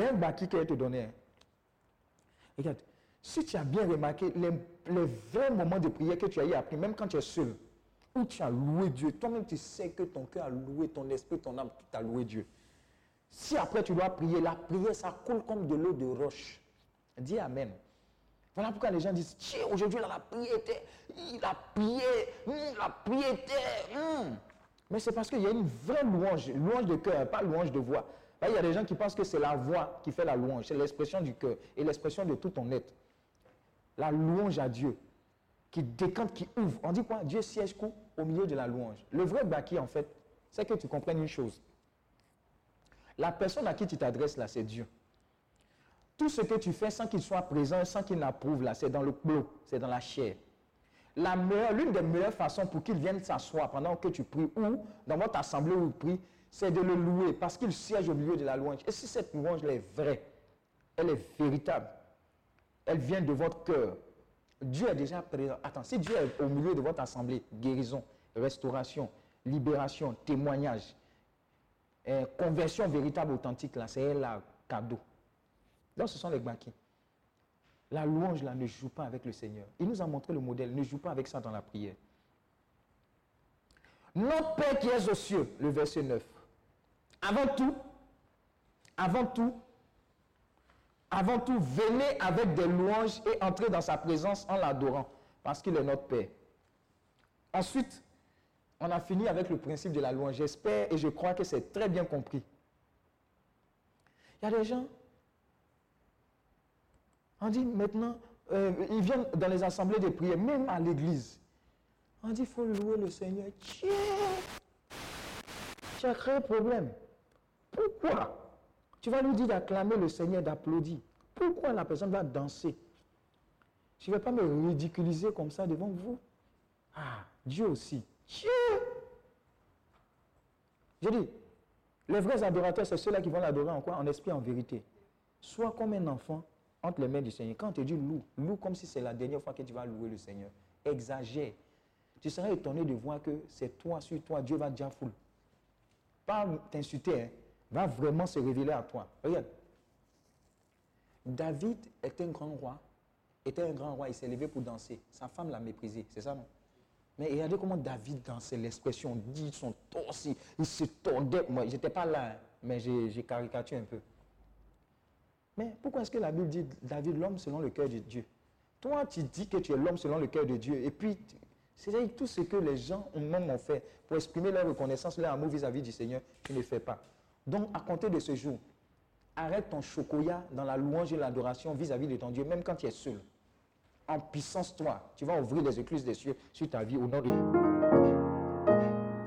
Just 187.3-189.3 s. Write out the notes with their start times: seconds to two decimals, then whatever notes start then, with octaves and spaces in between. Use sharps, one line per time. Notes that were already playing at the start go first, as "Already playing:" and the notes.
Already playing: F2 D#3 G#3 D#5
187.54 F4
187.63 D#4
187.82 D#5
187.92 F2 C#3 A#3 C#5
188.67 A#2 G#3 D#5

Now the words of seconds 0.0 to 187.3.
y a un bâti qui a été donné. hein. Regarde, si tu as bien remarqué les, les vrais moments de prière que tu as eu appris, même quand tu es seul, où tu as loué Dieu, toi-même tu sais que ton cœur a loué, ton esprit, ton âme, tout a loué Dieu. Si après tu dois prier, la prière, ça coule comme de l'eau de roche. Dis Amen. Voilà pourquoi les gens disent, tiens, aujourd'hui, il a prié, hum, la prière était, hum. Mais c'est parce qu'il y a une vraie louange, louange de cœur, pas louange de voix. Là, il y a des gens qui pensent que c'est la voix qui fait la louange, c'est l'expression du cœur et l'expression de tout ton être. La louange à Dieu, qui décante, qui ouvre. On dit quoi? Dieu siège au milieu de la louange. Le vrai baki, en fait, c'est que tu comprennes une chose. La personne à qui tu t'adresses là, c'est Dieu. Tout ce que tu fais sans qu'il soit présent, sans qu'il n'approuve là, c'est dans le clos, c'est dans la chair. La meilleure, l'une des meilleures façons pour qu'il vienne s'asseoir pendant que tu pries ou dans votre assemblée où tu pries, c'est de le louer parce qu'il siège au milieu de la louange. Et si cette louange est vraie, elle est véritable, elle vient de votre cœur, Dieu est déjà présent. Attends, si Dieu est au milieu de votre assemblée, guérison, restauration, libération, témoignage, euh, conversion véritable, authentique, là, c'est là, cadeau. Donc, ce sont les banquets. La louange, là, ne joue pas avec le Seigneur. Il nous a montré le modèle. Ne joue pas avec ça dans la prière. Notre Père qui est aux cieux, le verset 9. Avant tout, avant tout, avant tout, venez avec des louanges et entrez dans sa présence en l'adorant, parce qu'il est notre Père. Ensuite, on a fini avec le principe de la louange. J'espère et je crois que c'est très bien compris. Il y a des gens, on dit maintenant, euh, ils viennent dans les assemblées de prière, même à l'église. On dit, il faut louer le Seigneur. Tiens, tu as créé problème. Pourquoi? Tu vas lui dire d'acclamer le Seigneur, d'applaudir. Pourquoi la personne va danser? Je ne vais pas me ridiculiser comme ça devant vous? Ah, Dieu aussi. Dieu Je dis, les vrais adorateurs, c'est ceux-là qui vont l'adorer en quoi? En esprit, en vérité. Sois comme un enfant entre les mains du Seigneur. Quand on te dit loue, loue comme si c'est la dernière fois que tu vas louer le Seigneur. Exagère. Tu seras étonné de voir que c'est toi sur toi, Dieu va déjà foule. Pas t'insulter, hein, va vraiment se révéler à toi. Regarde. David était un grand roi, était un grand roi, il s'est levé pour danser. Sa femme l'a méprisé, c'est ça non? Mais regardez comment David dansait, l'expression dit son torse, il, se tordait. Moi, j'étais pas là, hein, mais j'ai caricaturé un peu. Mais pourquoi est-ce que la Bible dit David, l'homme selon le cœur de Dieu? Toi, tu dis que tu es l'homme selon le cœur de Dieu. Et puis, c'est-à-dire tout ce que les gens ont même fait pour exprimer leur reconnaissance, leur amour vis-à-vis du Seigneur, tu ne fais pas. Donc, à compter de ce jour, arrête ton chocolat dans la louange et l'adoration vis-à-vis de ton Dieu, même quand tu es seul. En puissance, toi, tu vas ouvrir les écluses des cieux sur ta vie au nom de